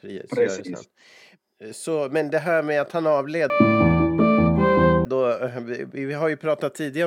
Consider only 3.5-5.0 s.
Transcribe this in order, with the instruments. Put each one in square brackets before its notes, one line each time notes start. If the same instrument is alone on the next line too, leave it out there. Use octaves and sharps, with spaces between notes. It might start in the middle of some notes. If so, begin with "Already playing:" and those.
Already playing: [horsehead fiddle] D5
[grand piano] A2
E2
E3
[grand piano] A3 [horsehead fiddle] D5
[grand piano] E2
[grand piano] G3 [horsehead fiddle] C5
[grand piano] E2